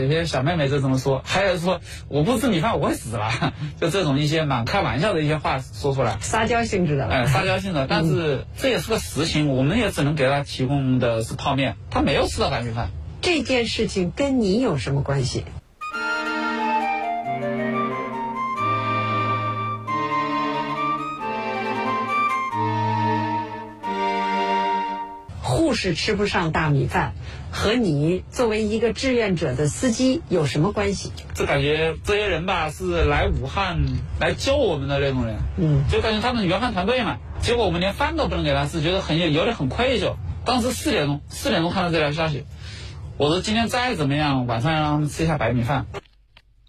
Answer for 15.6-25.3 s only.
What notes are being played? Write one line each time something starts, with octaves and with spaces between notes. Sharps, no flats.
D#6
A#3 D#4 A4 D#5 F6
F6
A5
G5
F5
C3 G3 A#3 F5
D5
D#5
D6
C6
A#5
C6
A2 G3 C4 D#4 D6
D3 A3 D#4 C6
C6
C6
A#5
C6
D6
D#6
A#2 A3 C4 G4 A5
G5
A5
A#5
C6
D6
C6
A2 A3 D#4 A4 A#5
G3 D4 G4 A#4 F5 A#5